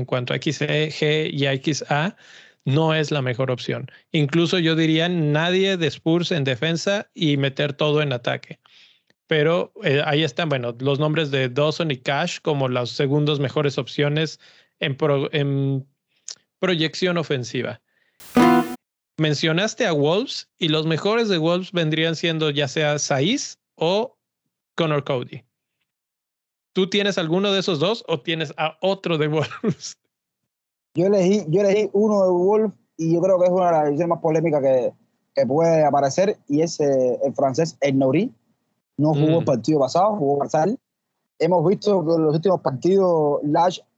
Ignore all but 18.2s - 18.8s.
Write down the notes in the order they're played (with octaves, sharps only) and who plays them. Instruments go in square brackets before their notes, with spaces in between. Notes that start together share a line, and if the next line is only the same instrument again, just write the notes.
[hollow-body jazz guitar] B3
E3
F4